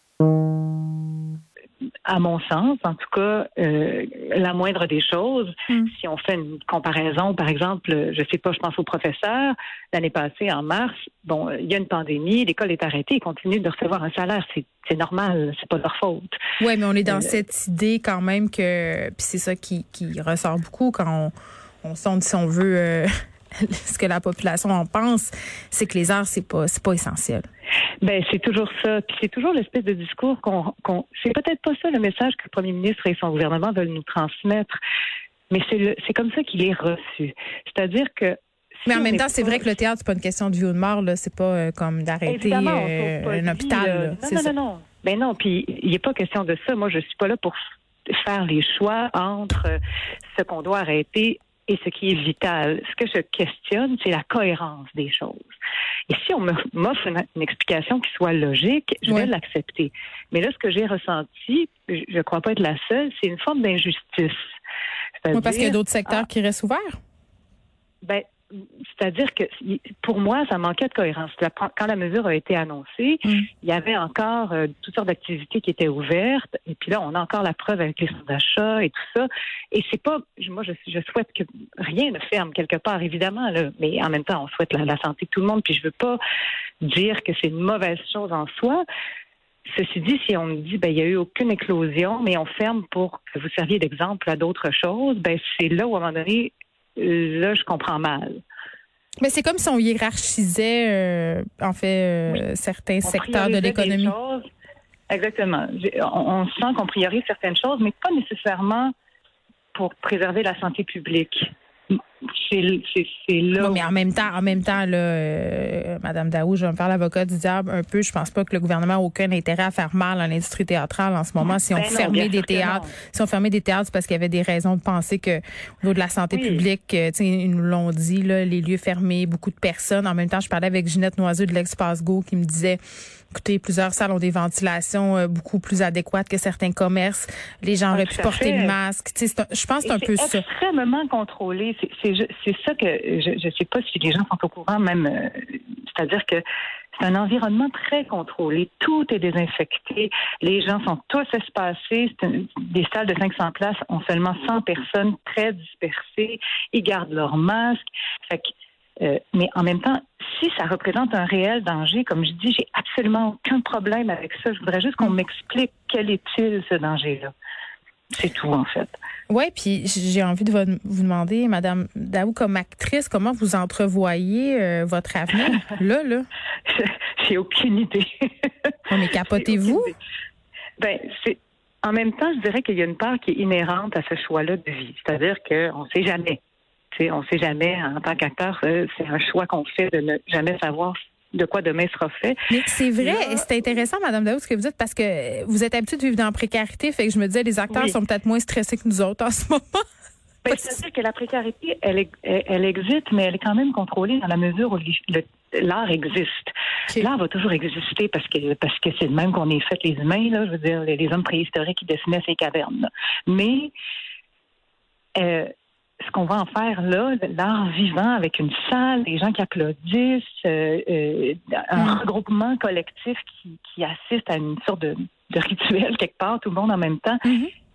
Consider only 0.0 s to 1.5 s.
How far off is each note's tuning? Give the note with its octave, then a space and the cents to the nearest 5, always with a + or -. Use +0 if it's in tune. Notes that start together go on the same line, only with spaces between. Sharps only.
D#3 +20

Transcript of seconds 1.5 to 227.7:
à mon sens, en tout cas, euh, la moindre des choses. Mm. Si on fait une comparaison, par exemple, je sais pas, je pense au professeur, l'année passée, en mars, bon, euh, il y a une pandémie, l'école est arrêtée, ils continuent de recevoir un salaire, c'est, c'est normal, c'est pas leur faute. Oui, mais on est dans Euh, cette idée quand même que, puis c'est ça qui, qui ressort beaucoup quand on, on sonde si on veut euh, ce que la population en pense, c'est que les arts c'est pas c'est pas essentiel. Ben c'est toujours ça. Puis c'est toujours l'espèce de discours qu'on, qu'on c'est peut-être pas ça le message que le premier ministre et son gouvernement veulent nous transmettre, mais c'est le, c'est comme ça qu'il est reçu. C'est-à-dire que si Mais en même temps, c'est vrai que le théâtre c'est pas une question de vie ou de mort là, c'est pas euh, comme d'arrêter euh, un hôpital. vie. Non, non, non, non. Ben non, puis il n'est pas question de ça. Moi, je suis pas là pour faire les choix entre ce qu'on doit arrêter et ce qui est vital. Ce que je questionne, c'est la cohérence des choses. Et si on m'offre une, une explication qui soit logique, je vais l'accepter. Mais là, ce que j'ai ressenti, je ne crois pas être la seule, c'est une forme d'injustice. Oui, parce qu'il y a d'autres secteurs qui restent ouverts? ben, c'est-à-dire que pour moi, ça manquait de cohérence. Quand la mesure a été annoncée, mm. il y avait encore euh, toutes sortes d'activités qui étaient ouvertes. Et puis là, on a encore la preuve avec les centres d'achat et tout ça. Et c'est pas, moi, je, je, souhaite que rien ne ferme quelque part, évidemment, là, mais en même temps, on souhaite la, santé de tout le monde. Puis je veux pas dire que c'est une mauvaise chose en soi. Ceci dit, si on me dit ben il n'y a eu aucune éclosion, mais on ferme pour que vous serviez d'exemple à d'autres choses, ben c'est là où à un moment donné, là je comprends mal. Mais c'est comme si on hiérarchisait, euh, en fait, euh, certains secteurs de l'économie. Exactement. On, sent qu'on priorise certaines choses, mais pas nécessairement pour préserver la santé publique c'est là. mais en même temps, en même temps, là, euh, Madame Daou, je vais me faire l'avocat du diable un peu. Je pense pas que le gouvernement a aucun intérêt à faire mal à l'industrie théâtrale en ce moment. Si on ben fermait des théâtres, si on fermait des théâtres, c'est parce qu'il y avait des raisons de penser que au niveau de la santé publique, euh, ils nous l'ont dit, là, les lieux fermés, beaucoup de personnes. En même temps, je parlais avec Ginette Noiseux de l'Espace Go qui me disait Écoutez, plusieurs salles ont des ventilations euh, beaucoup plus adéquates que certains commerces. Les gens ah, auraient pu porter le masque. je pense que c'est un peu ça. extrêmement contrôlé. C'est ça que je ne sais pas si les gens sont au courant même. Euh, c'est-à-dire que c'est un environnement très contrôlé. Tout est désinfecté. Les gens sont tous espacés. des salles de 500 places ont seulement 100 personnes très dispersées. Ils gardent leur masque. Fait que euh, mais en même temps, si ça représente un réel danger, comme je dis, j'ai absolument aucun problème avec ça. Je voudrais juste qu'on m'explique quel est-il ce danger-là. C'est tout, en fait. Oui, puis j'ai envie de vous demander, Madame Daou, comme actrice, comment vous entrevoyez euh, votre avenir? Là, là? j'ai aucune idée. mais capotez-vous? Ben, c'est en même temps, je dirais qu'il y a une part qui est inhérente à ce choix-là de vie. C'est-à-dire qu'on ne sait jamais on ne sait jamais, en tant qu'acteur, euh, c'est un choix qu'on fait de ne jamais savoir de quoi demain sera fait. Mais c'est vrai, c'est intéressant, Madame Daoud, ce que vous dites, parce que vous êtes habituée de vivre dans la précarité, fait que je me disais, les acteurs sont peut-être moins stressés que nous autres en ce moment. Ben, c'est-à-dire que la précarité, elle, elle, existe, mais elle est quand même contrôlée dans la mesure où l'art existe. L'art va toujours exister parce que parce que c'est le même qu'on est fait les humains, là, je veux dire, les, hommes préhistoriques qui dessinaient ces cavernes. Mais euh, ce qu'on va en faire là, l'art vivant avec une salle, des gens qui applaudissent, euh, euh, un mm. regroupement collectif qui, qui, assiste à une sorte de, de, rituel quelque part, tout le monde en même temps, mm-hmm.